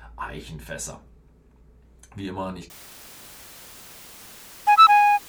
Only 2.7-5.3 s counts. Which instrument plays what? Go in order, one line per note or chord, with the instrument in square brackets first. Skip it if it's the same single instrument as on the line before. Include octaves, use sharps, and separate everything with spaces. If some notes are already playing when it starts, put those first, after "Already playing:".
[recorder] G#5
E6
G#5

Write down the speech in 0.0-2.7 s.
Eichenfässer. Wie immer nicht